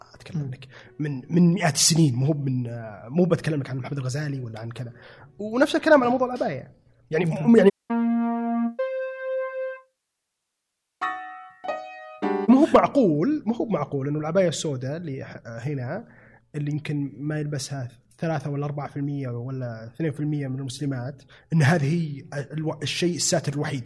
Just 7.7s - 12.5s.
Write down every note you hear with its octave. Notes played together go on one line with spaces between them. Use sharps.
A#3
C5
F#5 C#6 D#6 E6 A6 A#6
D#5 F#5
G3 G#3 D4 F#4 G4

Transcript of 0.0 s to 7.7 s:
أتكلم لك. من من مئات السنين مو من آه، مو بتكلم لك عن محمد الغزالي ولا عن كذا. ونفس الكلام على موضوع العبايه يعني يعني